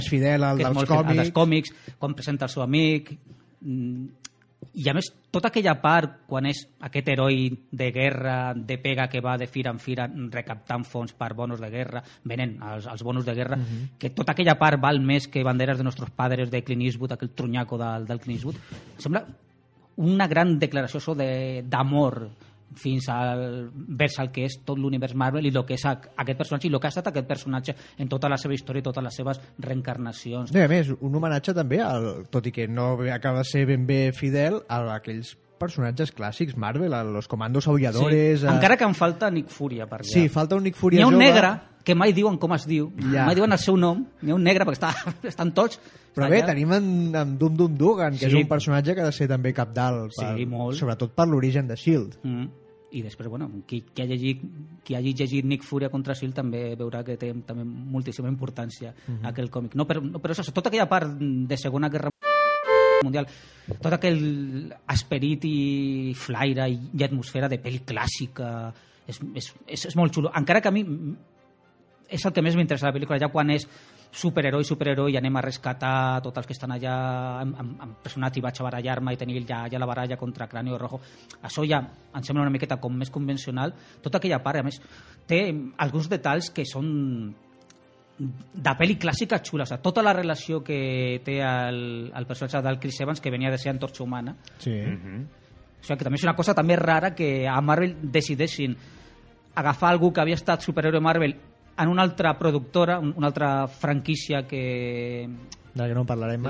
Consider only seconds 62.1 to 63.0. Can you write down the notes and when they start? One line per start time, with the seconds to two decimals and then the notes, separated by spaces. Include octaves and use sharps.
62.23 D5
62.65 A4 C5